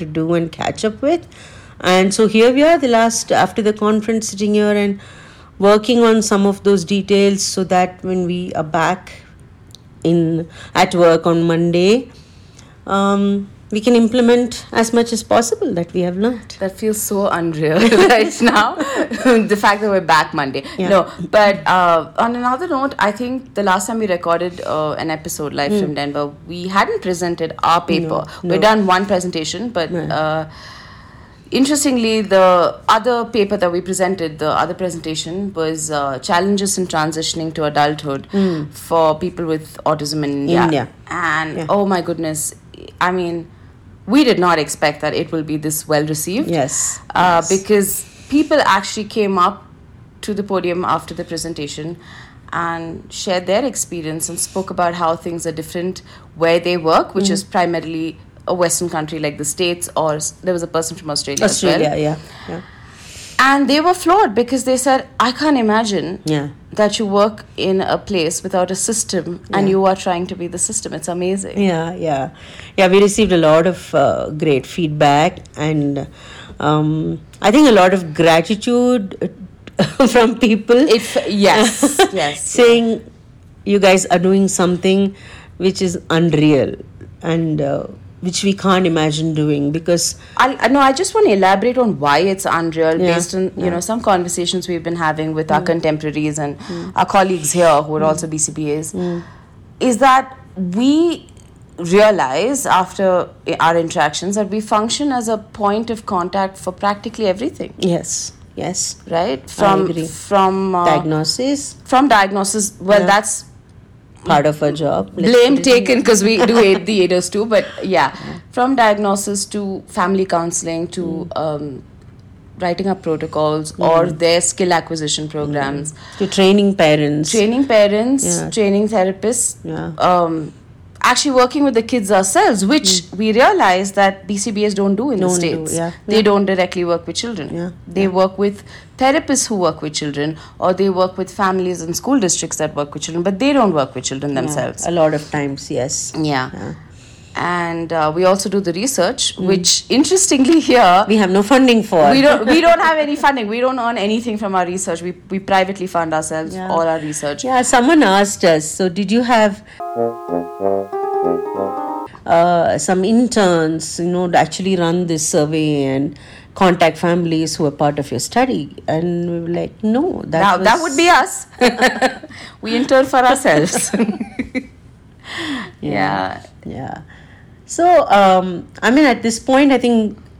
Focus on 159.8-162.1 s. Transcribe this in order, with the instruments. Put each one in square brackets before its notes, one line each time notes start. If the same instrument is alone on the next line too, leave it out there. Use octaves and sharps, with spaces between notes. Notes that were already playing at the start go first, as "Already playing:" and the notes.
Already playing: [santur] F4 G#4
[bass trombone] A#2
[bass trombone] F2 [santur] G#4
[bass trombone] G2
[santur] G4
G#4
G4
[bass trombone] F2 [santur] G#4
[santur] D#4
[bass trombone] G2 [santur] C4
[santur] C4
D4
D#4